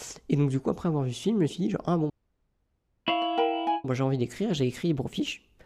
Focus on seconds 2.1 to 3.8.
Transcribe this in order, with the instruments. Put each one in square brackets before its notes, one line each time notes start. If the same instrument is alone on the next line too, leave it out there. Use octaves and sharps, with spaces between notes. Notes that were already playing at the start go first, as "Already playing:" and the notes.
[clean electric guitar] E4 F5 [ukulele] C#5
[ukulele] C#5
A#4 G5 B5
G#5